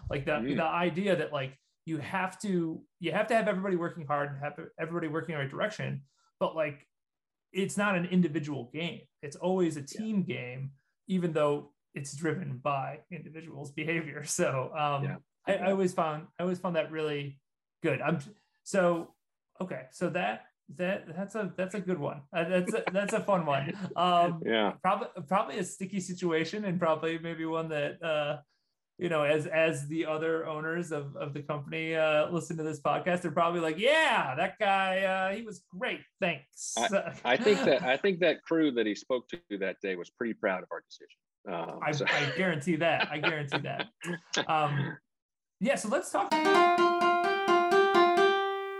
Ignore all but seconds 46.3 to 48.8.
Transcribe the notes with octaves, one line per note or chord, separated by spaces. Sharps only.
D#4
G4
F4
F4
F4
G4
F4
G4
F4
G4